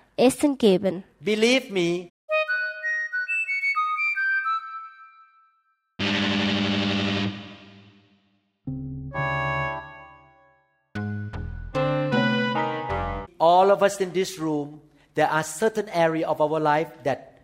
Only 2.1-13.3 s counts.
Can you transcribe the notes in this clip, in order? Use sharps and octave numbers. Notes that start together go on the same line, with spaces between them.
D#5
F#6
A#6
F#6
E7
C#7
C#7
D#6
D7
G6
E6
G#2 G3
D1 C#3 C4
D2 C#3 D4 E4 G4 C#5
G#2 F#6
E1
D3 C4 D4
C3 A3 B3 B4 C#5
D#3 G#5 A#5 B6
F1 G2